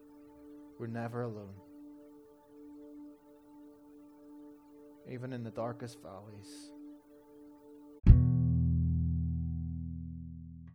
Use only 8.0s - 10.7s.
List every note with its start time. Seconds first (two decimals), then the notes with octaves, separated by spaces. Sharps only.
8.07 E2 B2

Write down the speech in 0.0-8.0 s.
We're never alone. Even in the darkest valleys,